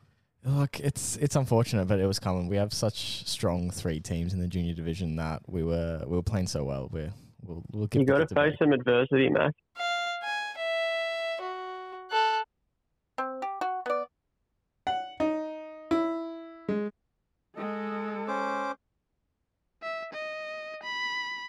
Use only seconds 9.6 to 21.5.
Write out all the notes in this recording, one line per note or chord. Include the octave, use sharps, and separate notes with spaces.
F5
G#5
E5
F#4
A4 F#6
C4
G4
F#4
B3 D5
F#5
D#4
E4
G#3
G#3 A4 D#5
C#4 C5 D6
E5
D#5
B5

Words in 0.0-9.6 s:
Look, it's it's unfortunate, but it was coming. We have such strong three teams in the junior division that we were we were playing so well. We're We'll, we'll you got to face some adversity, Mac.